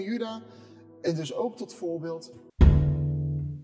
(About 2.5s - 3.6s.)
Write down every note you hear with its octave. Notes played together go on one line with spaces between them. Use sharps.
E2 D3